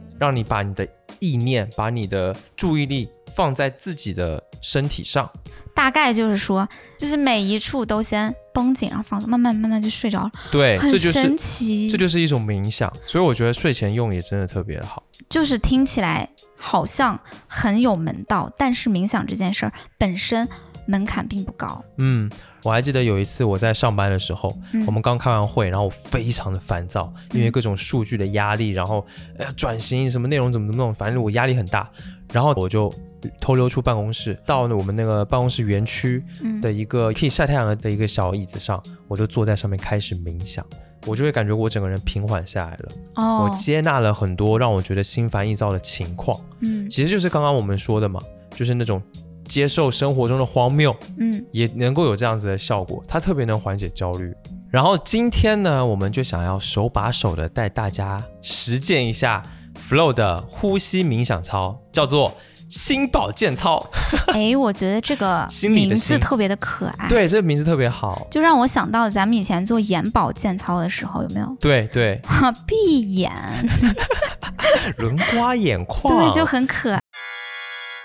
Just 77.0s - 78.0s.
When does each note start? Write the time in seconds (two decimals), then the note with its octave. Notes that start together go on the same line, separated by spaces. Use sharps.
77.15 G4 B4 D5 F5 G#5 C#6